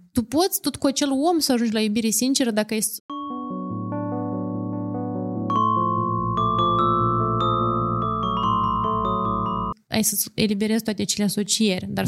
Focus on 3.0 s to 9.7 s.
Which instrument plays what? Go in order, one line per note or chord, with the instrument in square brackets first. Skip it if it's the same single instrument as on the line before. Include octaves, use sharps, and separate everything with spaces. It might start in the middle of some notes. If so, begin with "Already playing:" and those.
[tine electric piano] D4 [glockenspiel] C#6
[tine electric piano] B3
F#3
A2
D4
B3
F#3
A2
D4
B3
F#3
A2
[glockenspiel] C#6
[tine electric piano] A3 [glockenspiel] C6
[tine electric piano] F3
A#2
A#1
[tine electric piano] A3 [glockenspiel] D6
[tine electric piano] F3 [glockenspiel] D6
[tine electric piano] A#2 [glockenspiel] E6
[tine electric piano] A#1
A3
[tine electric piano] F3 [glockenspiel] D#6
[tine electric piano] A#2
A#1
[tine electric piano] A3 [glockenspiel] D6
[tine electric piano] F#3 [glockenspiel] C#6
[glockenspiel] B5
[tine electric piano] A2 [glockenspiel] C6
[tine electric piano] A1 [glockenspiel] B5
[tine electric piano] A3 [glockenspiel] C6
[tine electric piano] F#3 [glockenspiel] D#6
[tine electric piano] A2 [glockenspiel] D6
[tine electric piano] A1 [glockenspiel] B5